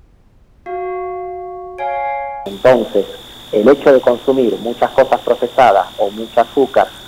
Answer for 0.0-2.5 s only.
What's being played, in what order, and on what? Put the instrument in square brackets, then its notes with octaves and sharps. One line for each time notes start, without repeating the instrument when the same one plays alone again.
[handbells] F#4 [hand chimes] F5
[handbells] C#5 F5 [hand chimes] G#5 D7